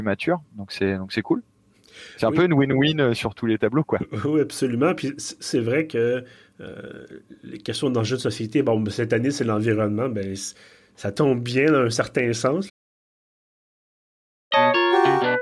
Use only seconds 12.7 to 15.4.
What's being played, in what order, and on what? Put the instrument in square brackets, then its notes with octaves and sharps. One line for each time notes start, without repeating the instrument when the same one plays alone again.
[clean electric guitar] B2 A5 [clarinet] C#5 [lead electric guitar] D#5
[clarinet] F4 [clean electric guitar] A#4 [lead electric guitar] C#5
[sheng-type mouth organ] F#4 G4 C#6
[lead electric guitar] C#3
[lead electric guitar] B2 D4 [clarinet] B4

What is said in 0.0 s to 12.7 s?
mature. Donc c'est donc c'est cool. C'est un peu une win-win sur tous les tableaux, quoi. Oui, absolument. Puis c'est vrai que euh, les questions d'enjeux de société, bon, cette année, c'est l'environnement, ben, ça tombe bien dans un certain sens.